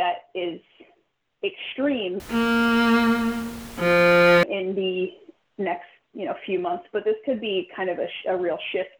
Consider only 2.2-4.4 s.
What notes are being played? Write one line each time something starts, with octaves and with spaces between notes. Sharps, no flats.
A#3
F3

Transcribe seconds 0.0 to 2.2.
that is extreme